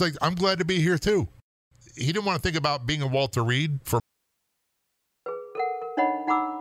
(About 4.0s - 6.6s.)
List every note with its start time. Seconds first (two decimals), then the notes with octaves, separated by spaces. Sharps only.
5.26 G#4 B4
5.55 A4 A#4 F#5
5.82 A#4
5.97 D4 D#4 C#5 D#5 F#5 B5
6.27 D#4 F#5 A#5 B5 D6 E6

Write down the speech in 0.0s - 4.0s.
like, "I'm glad to be here too." He didn't want to think about being a Walter Reed for